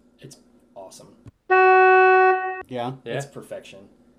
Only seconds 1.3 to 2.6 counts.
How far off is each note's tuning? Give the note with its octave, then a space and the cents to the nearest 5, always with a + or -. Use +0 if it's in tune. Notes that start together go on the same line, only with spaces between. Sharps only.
F#4 +20